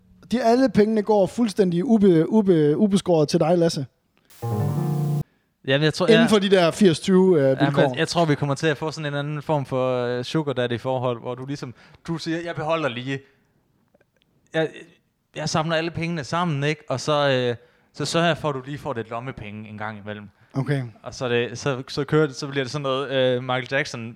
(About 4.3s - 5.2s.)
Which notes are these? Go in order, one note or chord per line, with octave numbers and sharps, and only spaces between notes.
A#2
G#2
D3
A#3
F3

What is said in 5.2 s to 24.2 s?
Jamen, jeg tror, Inden for de der 80-20 øh, Ja, vilkår. men jeg tror, vi kommer til at få sådan en anden form for uh, sugar daddy forhold, hvor du ligesom, du siger, jeg beholder lige, jeg, jeg samler alle pengene sammen, ikke? Og så, øh, så sørger jeg for, at du lige får lidt lommepenge en gang imellem. Okay. Og så, det, så, så, kører det, så bliver det sådan noget øh, Michael Jackson